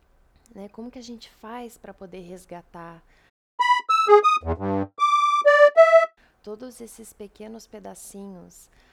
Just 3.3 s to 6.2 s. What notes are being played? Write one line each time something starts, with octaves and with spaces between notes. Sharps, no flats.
B5
E6
G#4
D#6
E2
G2
D6
D5
E5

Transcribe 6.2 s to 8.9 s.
todos esses pequenos pedacinhos